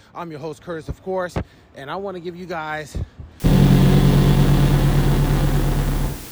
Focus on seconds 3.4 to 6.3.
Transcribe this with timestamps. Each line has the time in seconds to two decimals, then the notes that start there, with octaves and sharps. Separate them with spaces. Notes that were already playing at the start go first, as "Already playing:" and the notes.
3.44 D1 G1 C#3 F#3